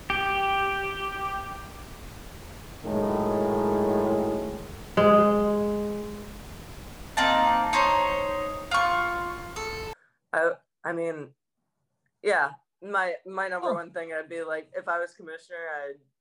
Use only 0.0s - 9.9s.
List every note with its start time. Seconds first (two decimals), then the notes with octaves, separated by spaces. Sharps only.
0.10 G4
2.84 F#2 A2 D#3 G#3
4.97 G#3
7.17 A#3 C4 D#4 A5
7.73 D#4 C5 C#5
8.71 F4 C#6
9.56 A4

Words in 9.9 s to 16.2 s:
I I mean, yeah, my my number oh. one thing I'd be like if I was commissioner, I'd